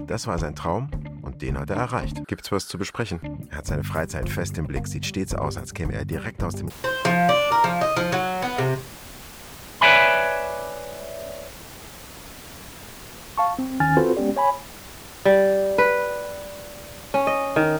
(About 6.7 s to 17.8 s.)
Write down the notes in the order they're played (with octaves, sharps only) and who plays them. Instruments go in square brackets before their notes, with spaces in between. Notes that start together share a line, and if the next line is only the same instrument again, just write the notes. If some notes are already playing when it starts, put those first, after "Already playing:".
[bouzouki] C5
F3
D4
A#4
F3
D#5
F3
F#3
B3
C3
[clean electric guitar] B4 C#5 D5 E5 G#5 B5
[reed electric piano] F5 A5 C#6
C4
D#2 D#3 C#4 G#5 F6 A6
C4 F4 F#4 A4 B4 C5
G#3 B3 C#4 G4 D5
C#5 G#5 B5
[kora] G3
B4
C#4
D#5
D#3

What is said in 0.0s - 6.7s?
das war sein Traum und den hat er erreicht. Gibt's was zu besprechen? Er hat seine Freizeit fest im Blick, sieht stets aus, als käme er direkt aus dem